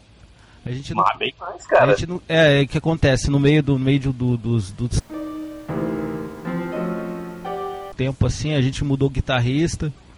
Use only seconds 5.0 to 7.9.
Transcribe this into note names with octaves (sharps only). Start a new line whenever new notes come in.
D#4 D5
D2 C3 D#3 E3 A#3
E3 F3 C4
F3 A3 C#4 F#4 A4 D#5
G4 D5 F#5 G5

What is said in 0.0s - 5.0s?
A gente não, Mas bem mais, a cara. gente não é, é o que acontece no meio do no meio do, dos, dos